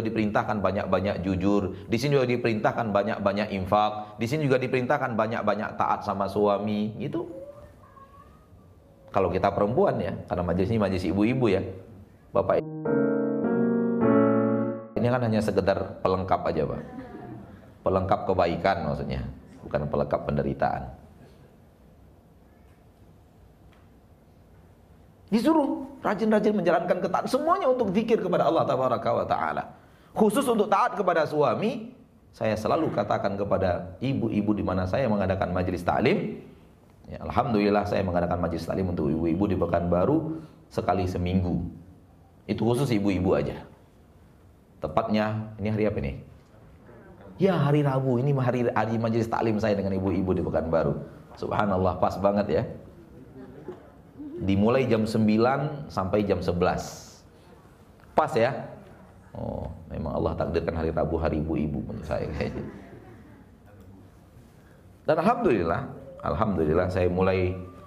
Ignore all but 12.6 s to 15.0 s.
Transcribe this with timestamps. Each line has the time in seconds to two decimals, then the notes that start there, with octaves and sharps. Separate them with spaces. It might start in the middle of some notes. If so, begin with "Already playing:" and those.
Already playing: D#3
12.85 C#3 A3 D#4 A#4
13.43 C3 F#3 A#3
14.01 A#2 A3 C#4 A4